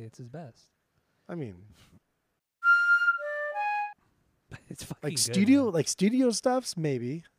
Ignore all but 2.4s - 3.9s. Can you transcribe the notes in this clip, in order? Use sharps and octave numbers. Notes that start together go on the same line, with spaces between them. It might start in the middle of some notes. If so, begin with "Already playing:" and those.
F6
D5
G#5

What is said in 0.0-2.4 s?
It's his best. I mean,